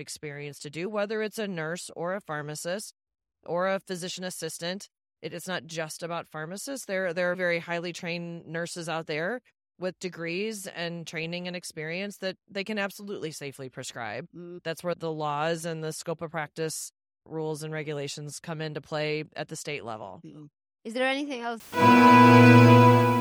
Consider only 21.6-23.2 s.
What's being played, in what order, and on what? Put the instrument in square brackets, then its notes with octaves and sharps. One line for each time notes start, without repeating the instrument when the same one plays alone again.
[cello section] A#2 B3 E4 B4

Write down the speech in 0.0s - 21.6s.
experience to do, whether it's a nurse or a pharmacist or a physician assistant it, it's not just about pharmacists. There, there are very highly trained nurses out there with degrees and training and experience that they can absolutely safely prescribe. Mm. That's where the laws and the scope of practice rules and regulations come into play at the state level. Mm. Is there anything else